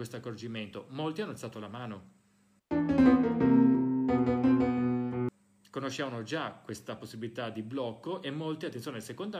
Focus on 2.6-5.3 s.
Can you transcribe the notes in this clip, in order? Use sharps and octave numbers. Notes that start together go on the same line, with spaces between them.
E3 D4
C#4
C4
E3 B3
A#3
C3 A#3
C3
B2 B3
B3
B2 C4
B3
B2
B2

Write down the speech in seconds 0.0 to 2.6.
questo accorgimento. Molti hanno alzato la mano.